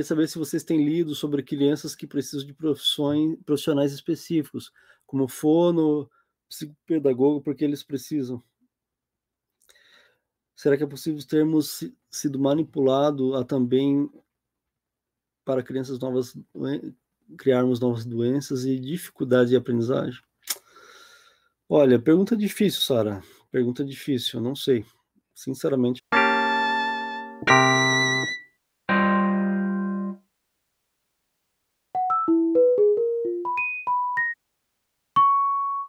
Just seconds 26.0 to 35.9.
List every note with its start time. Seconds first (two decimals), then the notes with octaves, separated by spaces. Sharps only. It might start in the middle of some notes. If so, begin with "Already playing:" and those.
26.12 A#3 C#4 G4 A5
27.47 C3 G4 A#4 B6
28.89 G3 F4 C5 D#5 G5
31.95 F#5
32.10 E6
32.28 E4
32.55 B4
32.78 G#4
32.97 A#4
33.25 F4
33.45 B5
33.57 D#7
33.87 B5
34.17 A#6
35.16 C#6